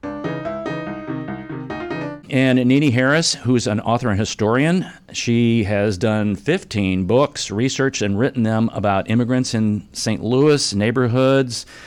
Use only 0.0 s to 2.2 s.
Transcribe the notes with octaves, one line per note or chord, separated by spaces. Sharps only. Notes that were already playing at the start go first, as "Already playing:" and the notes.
C#2 D4
C#3 E3 D#4
C#2 E4
C#3 E3 D#4
C2
C3 D#3
C2
C3 D#3
D2 D#4
F4
C#3 E3 D#4
D4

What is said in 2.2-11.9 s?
And Nini Harris, who's an author and historian, she has done 15 books, researched and written them about immigrants in St. Louis neighborhoods,